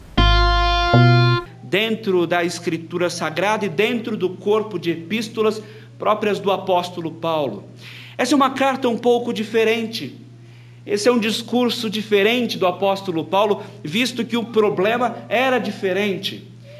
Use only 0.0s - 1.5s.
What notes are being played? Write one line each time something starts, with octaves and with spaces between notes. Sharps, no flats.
G#1 F4
B2